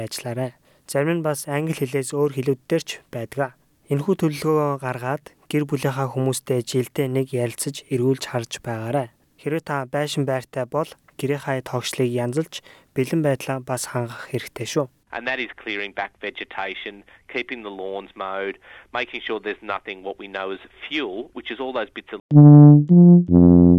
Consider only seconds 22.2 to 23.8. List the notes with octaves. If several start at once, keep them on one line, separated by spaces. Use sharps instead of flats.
D3
F3
F2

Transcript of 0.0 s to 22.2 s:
ажиллаарай. Зарим нь бас англи хэлээс өөр хэлүүдээр ч байдаг. Энэхүү төлөвлөгөө гаргаад гэр бүлийнхаа хүмүүстэй жилдээ нэг ярилцаж эргүүлж харж байгаарай. Хэрвээ та байшин байртай бол гэрийнхаа тогшлыг янзалж бэлэн байдлаа бас хангах хэрэгтэй шүү. And that is clearing back vegetation, keeping the lawns mowed, making sure there's nothing what we know as fuel, which is all those bits of